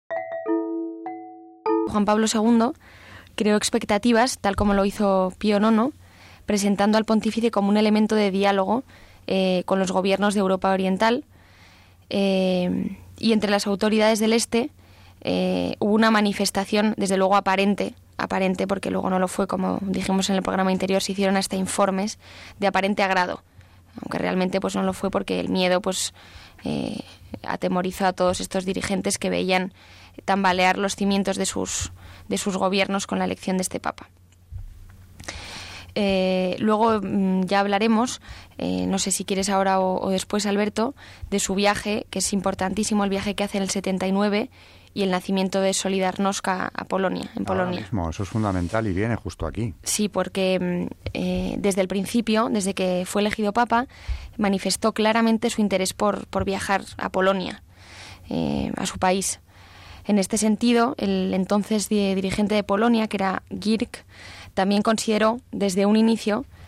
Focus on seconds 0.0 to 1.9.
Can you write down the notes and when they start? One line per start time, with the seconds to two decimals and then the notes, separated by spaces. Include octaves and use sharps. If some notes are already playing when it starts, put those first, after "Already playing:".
0.11 E5
0.16 F#5
0.32 E5
0.46 E4 A4
1.06 F#5
1.66 E4 A4 A5